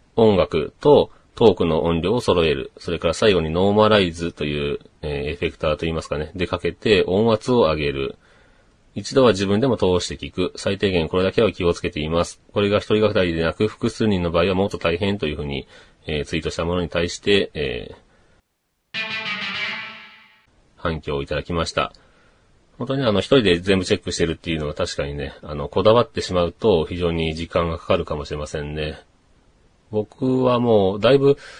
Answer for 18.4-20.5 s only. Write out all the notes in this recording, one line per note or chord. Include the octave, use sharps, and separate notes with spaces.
A3
A3
G#3
G3
G#3
A3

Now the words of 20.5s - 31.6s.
反響をいただきました。本当にあの一人で全部チェックしてるっていうのは確かにね、あの、こだわってしまうと非常に時間がかかるかもしれませんね。僕はもうだいぶ